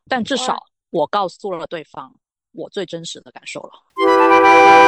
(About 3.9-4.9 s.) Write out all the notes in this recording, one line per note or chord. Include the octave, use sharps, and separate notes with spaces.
E4 G4 B4 C6
B5
A5
G5 B5
G5 B5